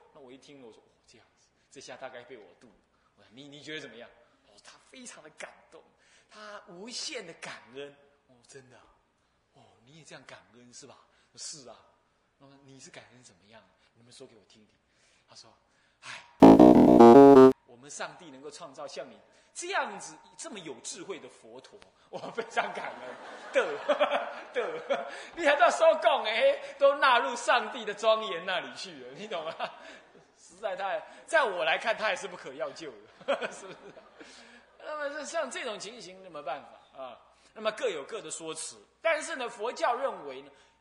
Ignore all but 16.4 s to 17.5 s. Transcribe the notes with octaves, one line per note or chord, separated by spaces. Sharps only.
A1
B1
E1
B1
A#2
C#3
C3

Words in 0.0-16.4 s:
那我一听，我说：“哦，这样子，这下大概被我渡了。”我说：“你你觉得怎么样？”我说：“他非常的感动，他无限的感恩。”哦，真的，哦，你也这样感恩是吧？是啊。那么你是感恩怎么样？你们说给我听听。他说：“哎。”